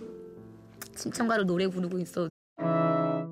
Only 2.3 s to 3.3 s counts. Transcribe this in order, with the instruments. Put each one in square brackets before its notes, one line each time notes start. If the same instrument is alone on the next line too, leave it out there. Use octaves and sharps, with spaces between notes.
[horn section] C#3 D#4 E5 [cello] E3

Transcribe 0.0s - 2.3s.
심청가로 노래 부르고 있어도